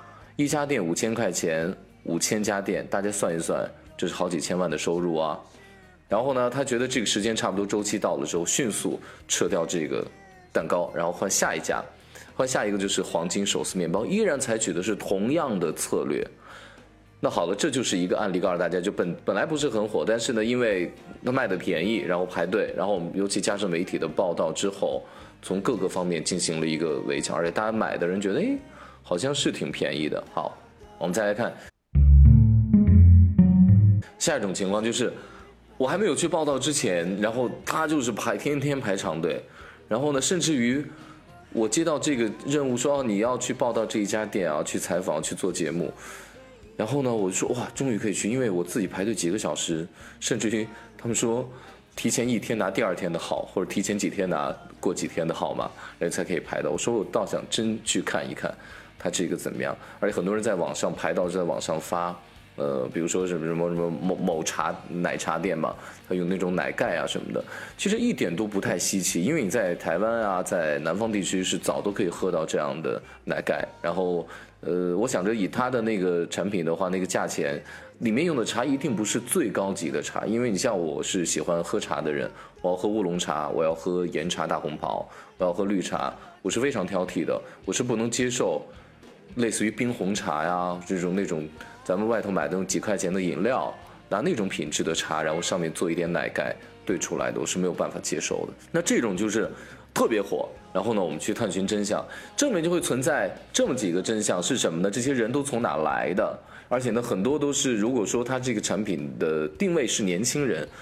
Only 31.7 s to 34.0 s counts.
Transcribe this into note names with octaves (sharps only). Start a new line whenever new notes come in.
C#2
A2
G#3
F2
F#3
G#2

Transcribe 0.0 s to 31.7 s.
一家店五千块钱，五千家店，大家算一算，这是好几千万的收入啊。然后呢，他觉得这个时间差不多周期到了之后，迅速撤掉这个蛋糕，然后换下一家，换下一个就是黄金手撕面包，依然采取的是同样的策略。那好了，这就是一个案例，告诉大家，就本本来不是很火，但是呢，因为它卖的便宜，然后排队，然后我们尤其加上媒体的报道之后，从各个方面进行了一个围剿，而且大家买的人觉得，哎，好像是挺便宜的。好，我们再来看